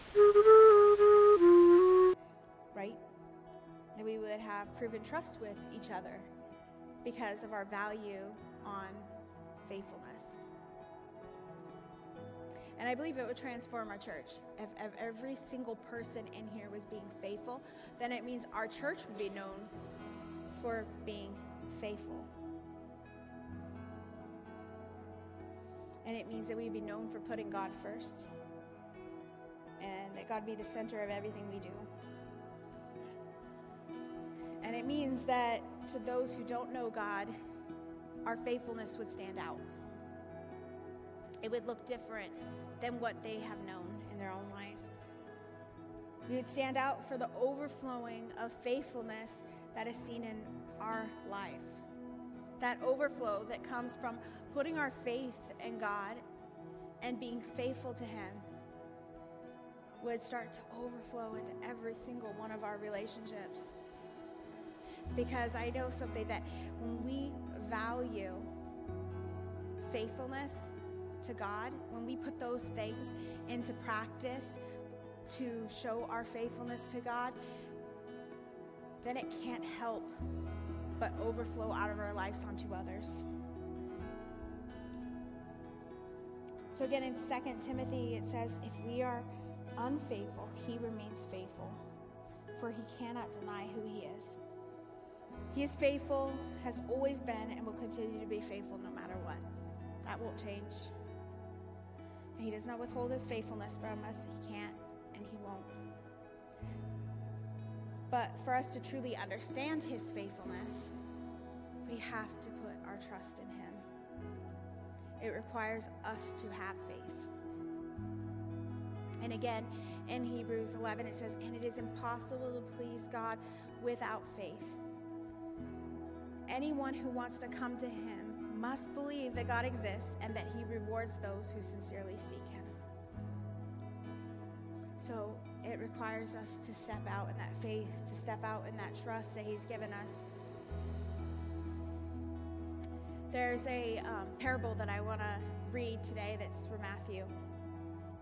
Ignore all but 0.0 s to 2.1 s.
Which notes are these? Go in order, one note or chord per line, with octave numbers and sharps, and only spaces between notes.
G#4
G#4
A4
G#4
G#4
F4
F#4